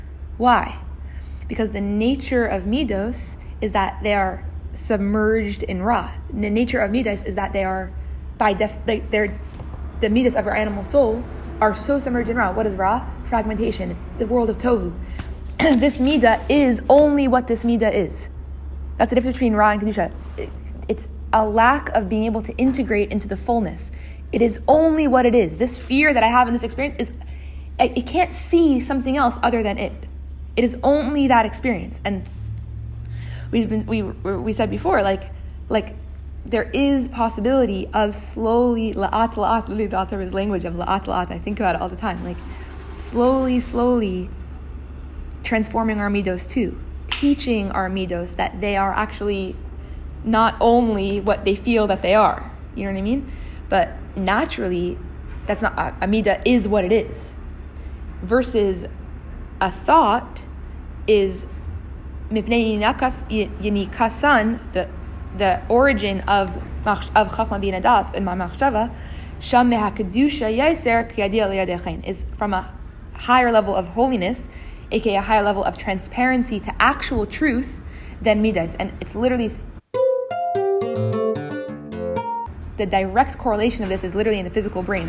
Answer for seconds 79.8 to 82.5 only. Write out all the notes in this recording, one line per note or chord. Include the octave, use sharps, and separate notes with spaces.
B4
F5
G4
A#3
A2
A3
D3
D4
D2
F2
A#4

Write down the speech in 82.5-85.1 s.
the direct correlation of this is literally in the physical brain.